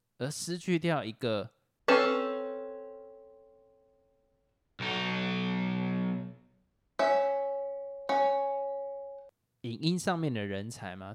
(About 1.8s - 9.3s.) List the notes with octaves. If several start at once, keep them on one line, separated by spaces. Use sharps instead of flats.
C4 C#4 A4 B4
B1 D#4
C#4 E5
C#4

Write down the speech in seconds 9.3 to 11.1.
影音上面的人才嘛？